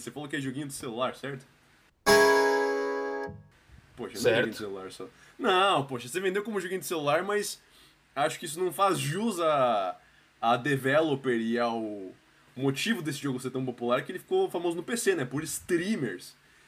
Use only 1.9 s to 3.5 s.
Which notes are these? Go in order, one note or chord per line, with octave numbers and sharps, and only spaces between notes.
C#4 D#4 E4 G#4 A#4 B4